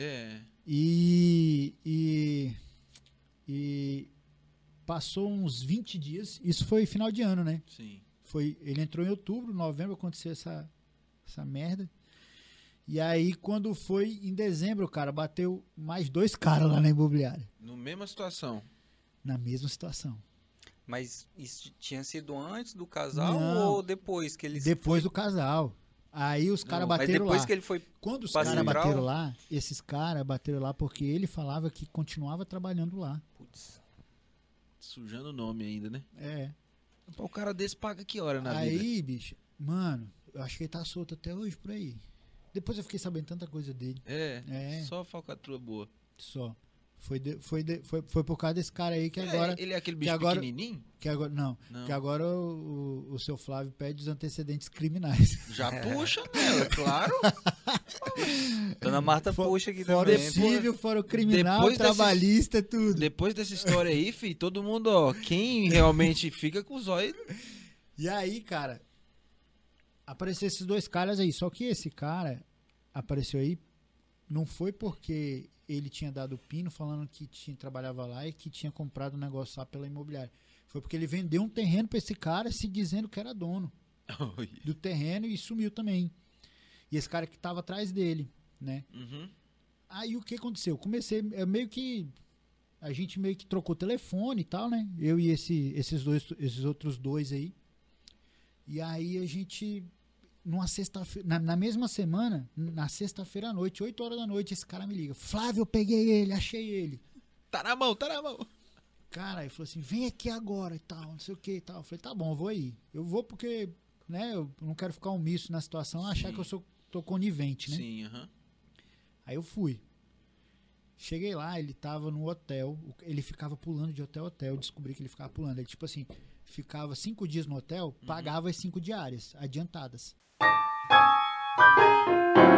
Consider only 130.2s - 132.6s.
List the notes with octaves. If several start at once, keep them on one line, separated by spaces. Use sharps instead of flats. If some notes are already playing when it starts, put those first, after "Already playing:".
A5 D6 A#6
G#5 A5 C#6 D#6 E6 G#6
B5 D6 G6
G#4 A#5 G#6 D#7
F4
A2 F#3 C4 C#4 E4 F4